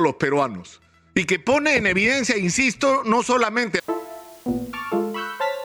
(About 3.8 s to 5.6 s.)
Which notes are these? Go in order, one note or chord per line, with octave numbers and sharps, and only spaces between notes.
E4 F4 A4 E5
A1 A#2 B3
A5 C#6 D6 F6
G#3 F4 A4
B5 C#6 E6 F#6 G6
C5 C#5 A5 F6 A6 B6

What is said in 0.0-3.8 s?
los peruanos. Y que pone en evidencia, insisto, no solamente